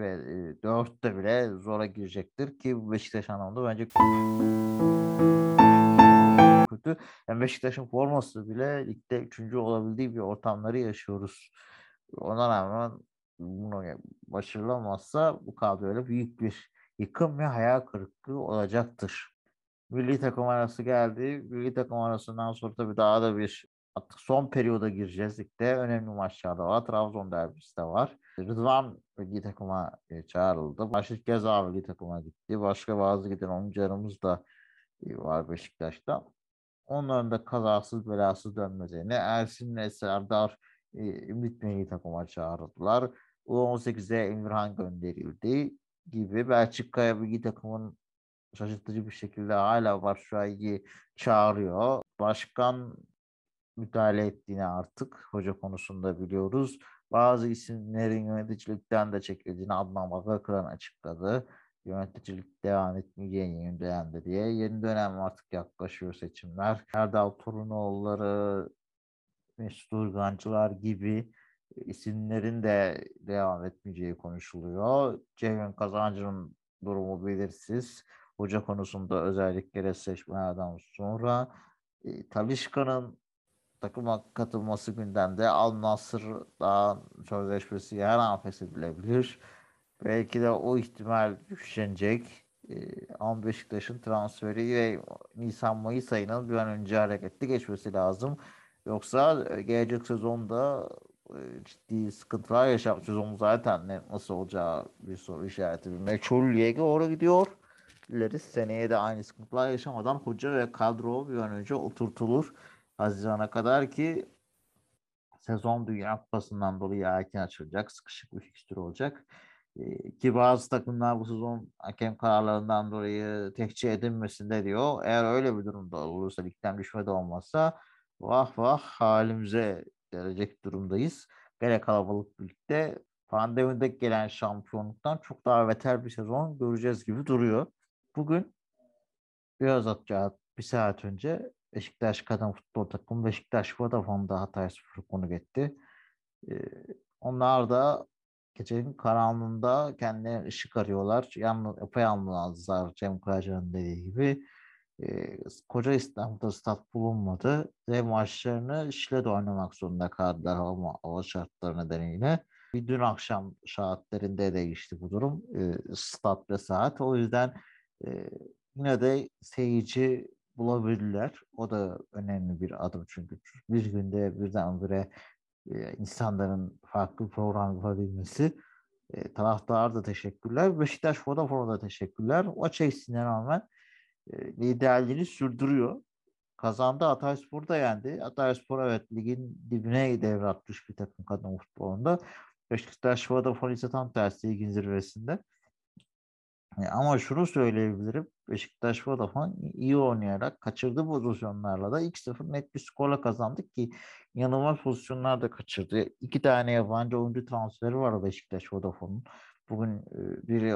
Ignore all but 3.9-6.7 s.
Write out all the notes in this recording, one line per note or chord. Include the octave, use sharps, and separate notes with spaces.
A5
A2 B5
A2
E3
E3
A2 A5
A2 A5
E3 G5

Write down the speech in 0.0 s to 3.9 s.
ve e, 4'te bile zora girecektir ki bu Beşiktaş anlamında bence